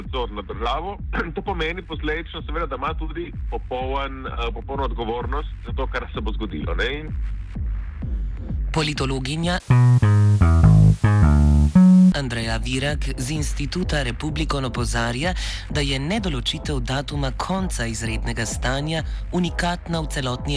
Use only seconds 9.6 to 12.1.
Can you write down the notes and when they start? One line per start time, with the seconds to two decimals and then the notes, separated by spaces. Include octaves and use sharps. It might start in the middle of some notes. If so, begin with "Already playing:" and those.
9.70 B2
10.02 G#2
10.41 E2
10.63 G#1
11.04 G#2
11.22 D2
11.75 F#3